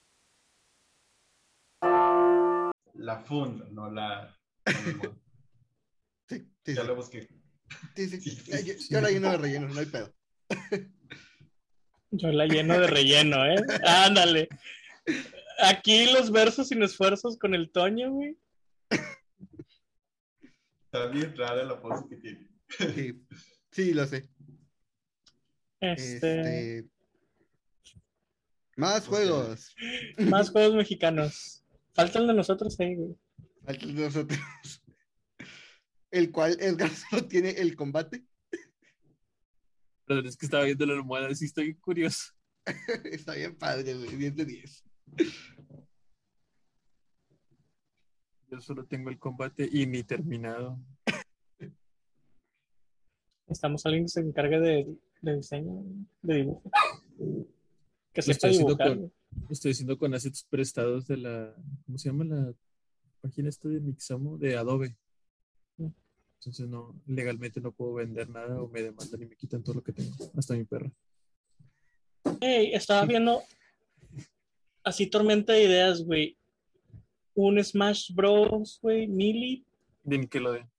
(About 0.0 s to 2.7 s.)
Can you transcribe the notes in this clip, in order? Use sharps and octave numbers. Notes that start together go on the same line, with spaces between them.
F3 D5 E5 A5